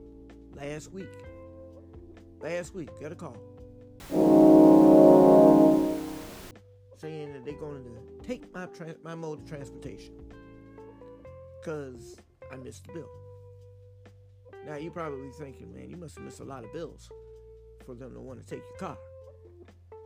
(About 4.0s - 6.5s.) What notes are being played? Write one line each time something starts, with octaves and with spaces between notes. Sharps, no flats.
D#3 F3 F#3 G#3 C#4 D#4